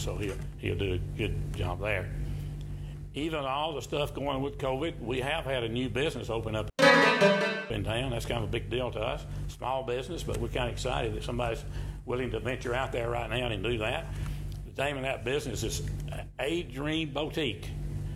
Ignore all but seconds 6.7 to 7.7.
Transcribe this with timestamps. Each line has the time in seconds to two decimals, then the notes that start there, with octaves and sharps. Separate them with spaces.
6.79 C4
6.82 B3 C#4
6.94 A#3
7.01 A3 B3
7.21 G3 A3
7.41 G3 A3